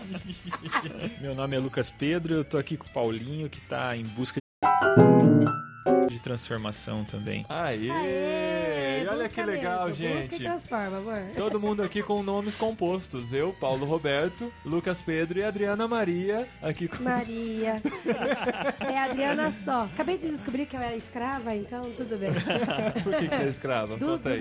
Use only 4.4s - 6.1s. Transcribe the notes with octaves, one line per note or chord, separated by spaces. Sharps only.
F#5 G5 B5 E6
G4 E5 F6 F#6
C3 F3 G#3 B3 G#4
A#2 D3 D#3
E6
C4 F#4 G4 C#5 F#5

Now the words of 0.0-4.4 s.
Meu nome é Lucas Pedro, eu tô aqui com o Paulinho, que tá em busca